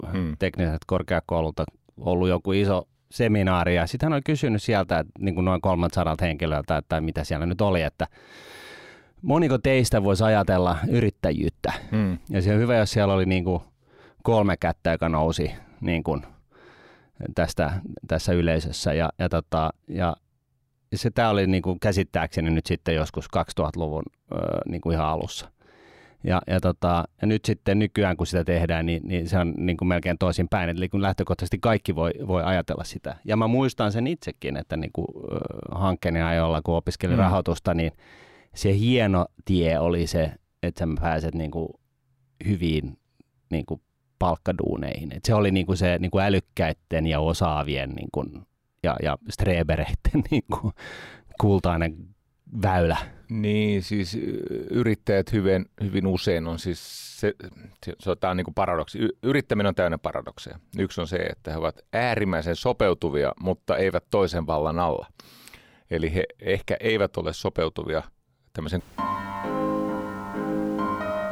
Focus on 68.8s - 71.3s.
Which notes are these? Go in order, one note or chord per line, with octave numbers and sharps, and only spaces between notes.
G2 C6
D#3 G#3 C4
G2
D#3 G#3 C4
G2 C6
D#5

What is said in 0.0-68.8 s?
mm. tekniset korkeakoululta ollut joku iso seminaari, ja sitten hän oli kysynyt sieltä että, niin kuin noin 300 henkilöltä, että mitä siellä nyt oli, että moniko teistä voisi ajatella yrittäjyyttä. Mm. Ja se on hyvä, jos siellä oli niin kuin kolme kättä, joka nousi niin kuin tästä, tässä yleisössä. Ja, ja, tota, ja se tämä oli niin kuin käsittääkseni nyt sitten joskus 2000-luvun niin kuin ihan alussa. Ja, ja, tota, ja nyt sitten nykyään, kun sitä tehdään, niin, niin se on niin kuin melkein toisin päin. Eli kun lähtökohtaisesti kaikki voi, voi ajatella sitä. Ja mä muistan sen itsekin, että niin kuin, hankkeeni ajolla, kun opiskelin mm. rahoitusta, niin se hieno tie oli se, että sä pääset niin kuin hyviin niin kuin palkkaduuneihin. Et se oli niin kuin se niin kuin älykkäiden ja osaavien niin kuin, ja, ja strebereiden niin kuin kultainen väylä. Niin, siis yrittäjät hyvin, hyvin usein on siis, se, se, se on niin kuin paradoksi. Yrittäminen on täynnä paradokseja. Yksi on se, että he ovat äärimmäisen sopeutuvia, mutta eivät toisen vallan alla. Eli he ehkä eivät ole sopeutuvia tämmöiseen